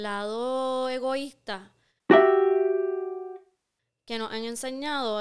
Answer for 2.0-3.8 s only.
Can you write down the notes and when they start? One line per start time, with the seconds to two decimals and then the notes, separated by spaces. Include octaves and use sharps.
2.11 F#4 G4 E5